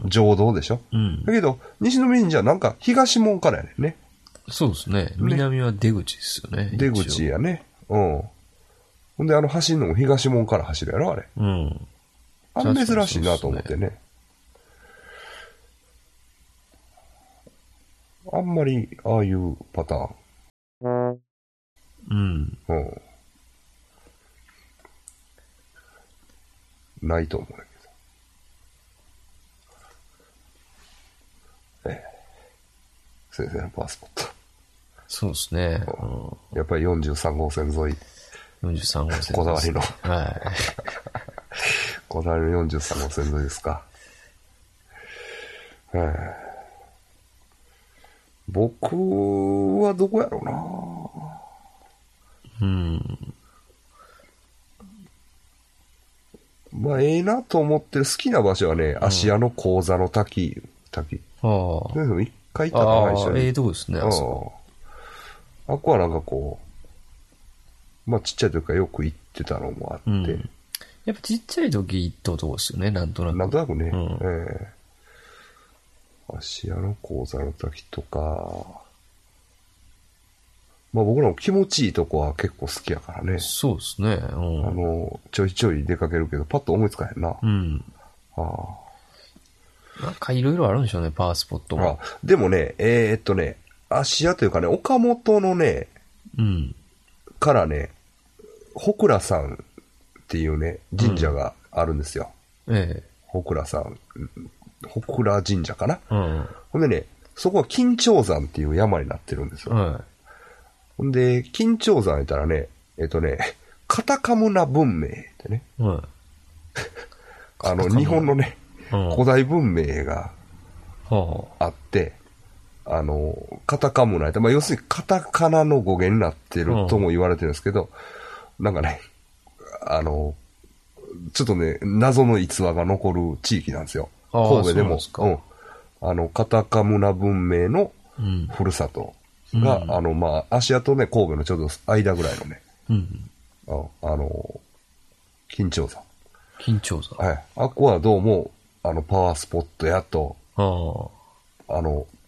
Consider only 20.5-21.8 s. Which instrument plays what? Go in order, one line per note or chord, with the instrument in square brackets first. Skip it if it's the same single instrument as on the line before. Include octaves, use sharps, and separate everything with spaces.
[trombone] B2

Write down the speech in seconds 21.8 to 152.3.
うん。うん。ないと思うんだけど。ええ。先生のパワースポット。そうですね。やっぱり43号線沿い、うん。43号線。こだわりのはい。こだわりの43号線沿いですか。ええ僕はどこやろうな。うん。まあ、ええなと思ってる好きな場所はね、芦屋の講座の滝、滝。ああ。でも一回行ったかな、一ああ、緒に。ええとこですね、あそこ。ああこはなんかこう、まあちっちゃい時からよく行ってたのもあって、うんやっぱちっちゃい時行ったとこですよね、なんとなく。なんとなくね、うんええ芦屋の講座の滝とか、まあ僕らも気持ちいいとこは結構好きやからね。そうですね。あうん。の、ちょいちょい出かけるけど、パッと思いつかへんな。うん。あなんかいろいろあるんでしょうね、パワースポットああも。でもね、えーっとね、芦屋というかね、岡本のね、うん。からね、ほくらさんっていうね、神社があるんですよ。えほくらさん、うんほくら神社かな。え。うん。ほんでね、そこは金頂山っていう山になってるんですよ。はほんで、金頂山言ったらね、えっとね、カタカムナ文明ってね、い。はい。あの、日本のね、うん。古代文明がはあって、あの、カタカムナイって、まあ、要するにカタカナの語源になってるとも言われてるんですけど、なんかね、あの、ちょっとね、謎の逸話が残る地域なんですよ。神戸でも。そうなんうん。あの、カタカムナ文明のうん。ふるさとが、うんあの、まあ、芦屋とね、神戸のちょうど間ぐらいのね、うん。ああの、金頂山。緊張座。はい。あっこはどうも、あの、パワースポットやと、ああ。あの、